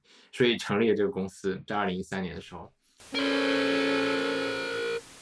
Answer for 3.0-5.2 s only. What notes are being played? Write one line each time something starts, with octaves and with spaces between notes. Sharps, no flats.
C#4 A4 A#4 C5